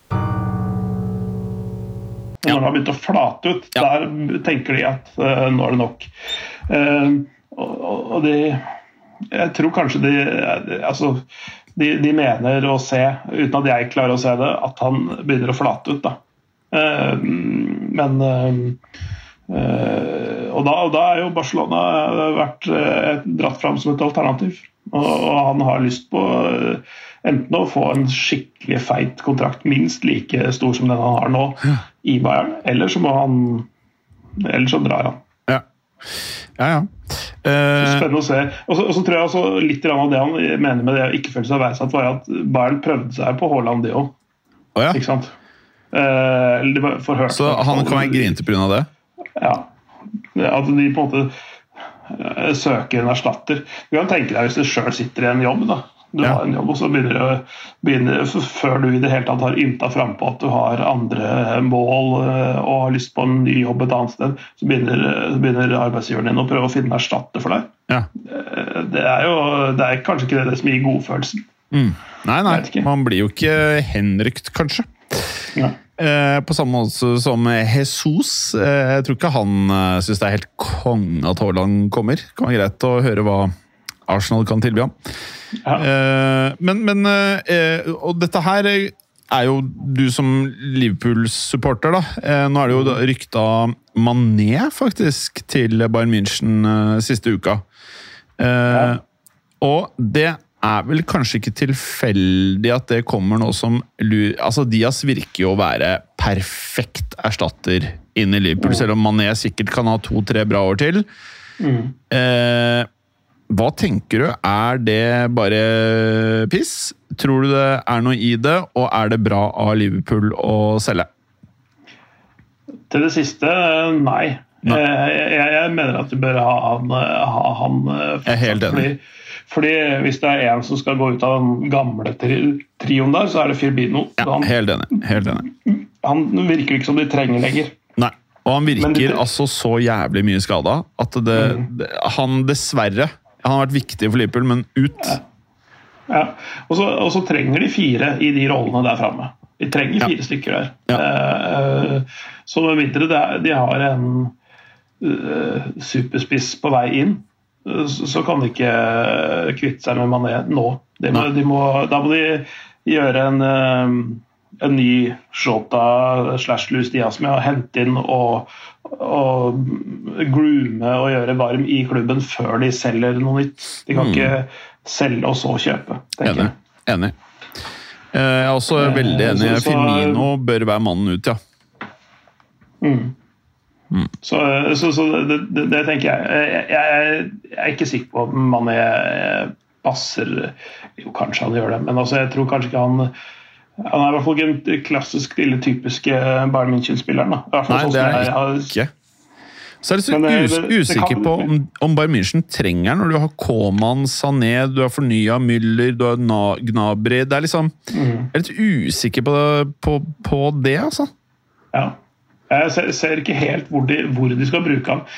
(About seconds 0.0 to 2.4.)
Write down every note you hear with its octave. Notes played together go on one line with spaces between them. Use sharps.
F#1 B1 A2 F#3 D6 F#6